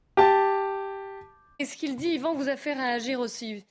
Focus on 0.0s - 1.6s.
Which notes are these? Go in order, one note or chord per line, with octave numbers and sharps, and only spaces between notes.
G4 A5 D6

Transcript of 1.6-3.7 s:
Et ce qu'il dit, Yvan, vous a fait réagir aussi.